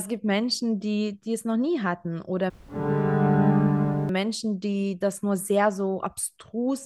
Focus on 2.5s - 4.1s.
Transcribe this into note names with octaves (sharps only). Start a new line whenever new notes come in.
D3 G3 G#3